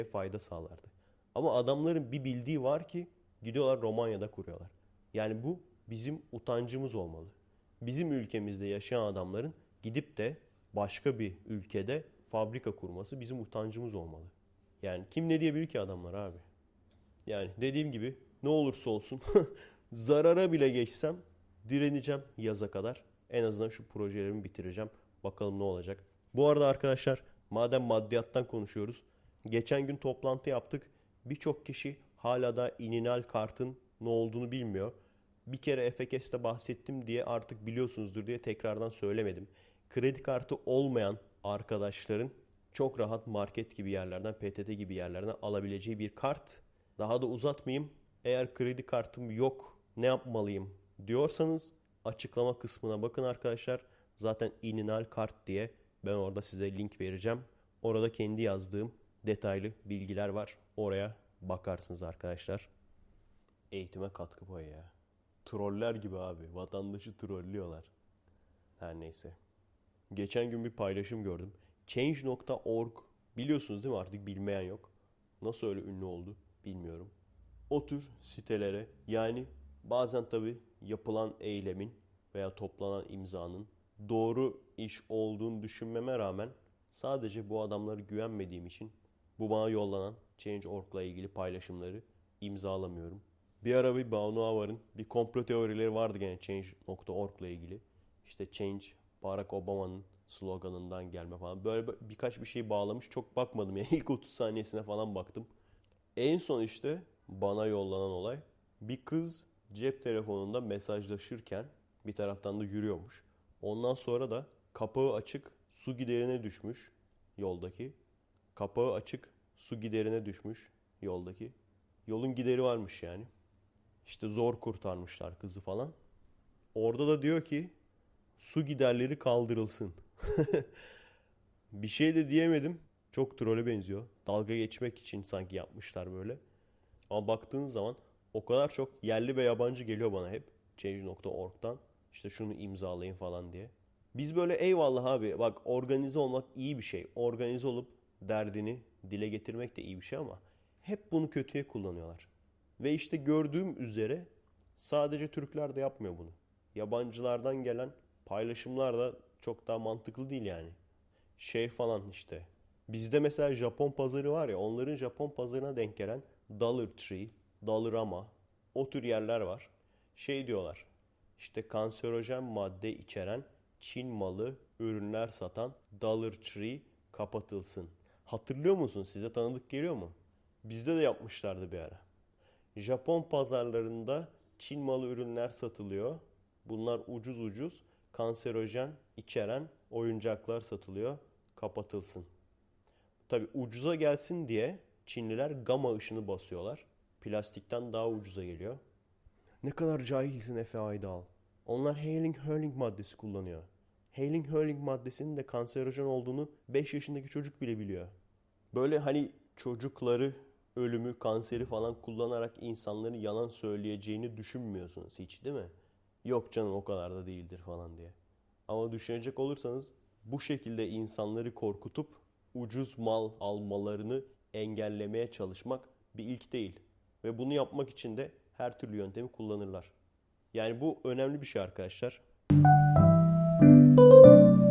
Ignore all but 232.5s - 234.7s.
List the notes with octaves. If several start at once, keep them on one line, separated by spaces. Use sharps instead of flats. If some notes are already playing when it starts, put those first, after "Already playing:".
Already playing: G2 D3 G3 D4
F#5
G2 E3 G3 E5
D3 G3 B3 D4
B4
C5
C3 F#3 A3 D4 D5